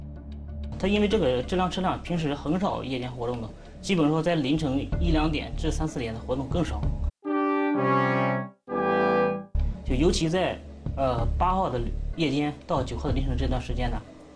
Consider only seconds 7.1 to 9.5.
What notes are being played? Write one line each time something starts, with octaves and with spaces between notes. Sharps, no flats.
D4 G4
C3 F3 G3 C#4
A1 E3 G3 B3 G4 G#5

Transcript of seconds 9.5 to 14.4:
就尤其在呃八号的夜间到九号的凌晨这段时间呢。